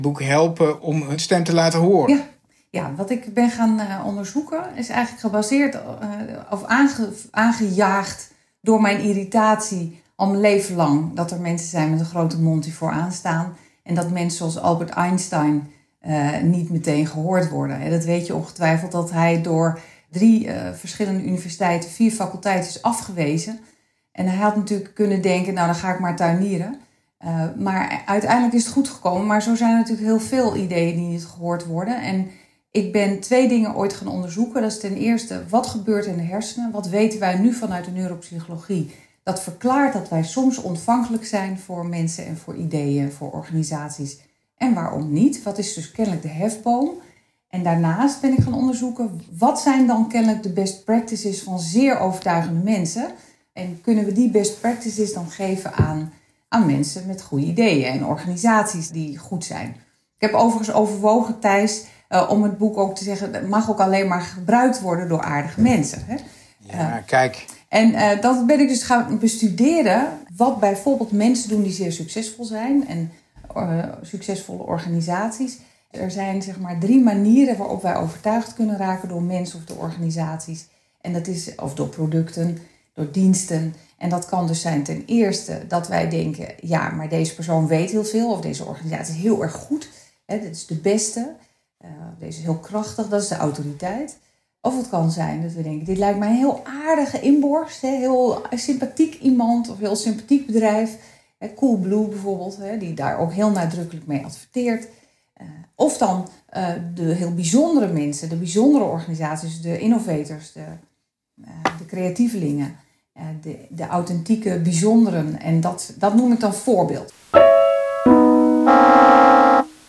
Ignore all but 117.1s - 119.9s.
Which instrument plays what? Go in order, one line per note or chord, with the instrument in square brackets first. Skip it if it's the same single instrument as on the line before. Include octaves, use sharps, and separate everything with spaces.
[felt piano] C#5 E5 E6
B3 D#4
[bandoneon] A#3 C4 C#4